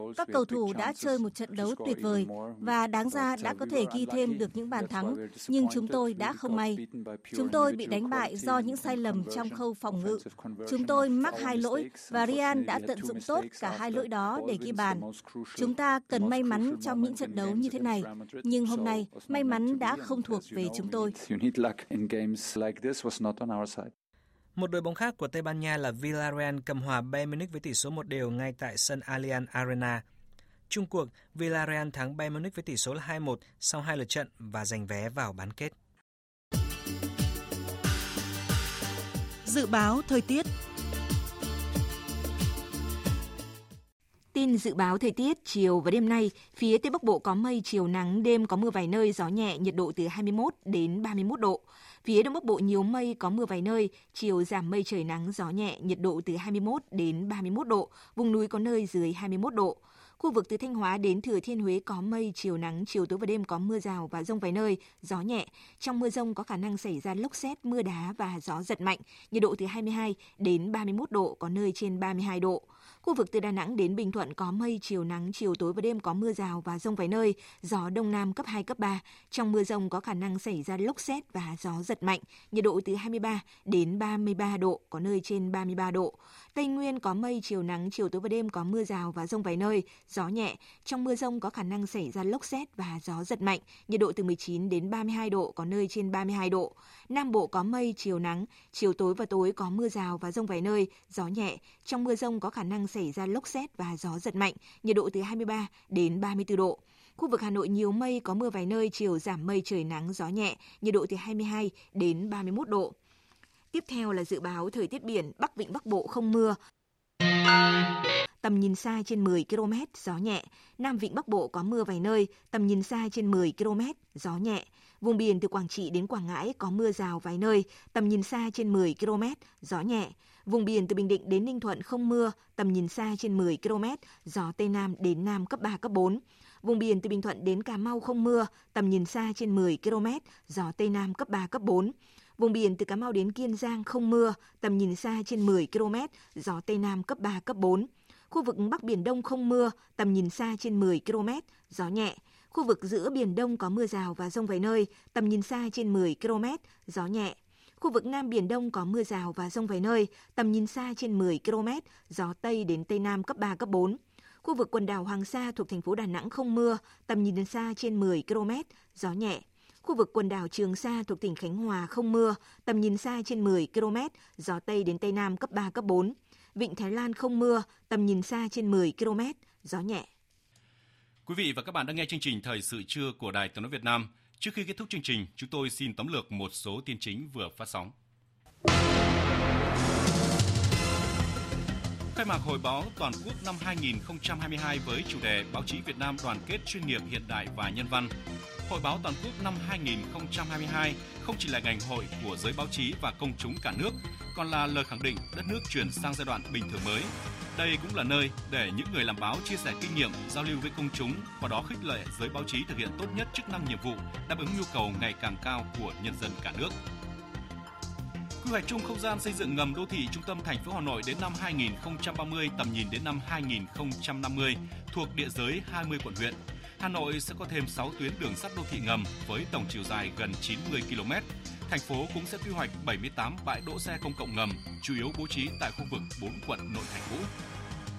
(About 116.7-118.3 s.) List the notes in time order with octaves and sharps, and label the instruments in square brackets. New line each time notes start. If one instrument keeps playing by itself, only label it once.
[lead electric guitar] F3 [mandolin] D#5
[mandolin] G#4 A#5 F#6
[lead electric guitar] B4 C#5